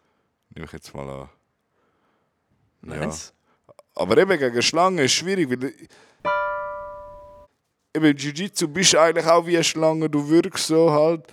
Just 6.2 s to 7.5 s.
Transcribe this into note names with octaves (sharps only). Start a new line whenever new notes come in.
D5 B5 F6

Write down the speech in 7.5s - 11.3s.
eben Jiu-Jitsu bist du eigentlich auch wie eine Schlange, du wirkst so halt.